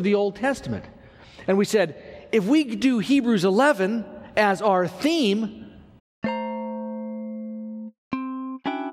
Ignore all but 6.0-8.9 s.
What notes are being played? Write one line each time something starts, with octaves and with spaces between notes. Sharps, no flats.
A3 C5 A#5
C4
C#4 D4 E4 F#4 G5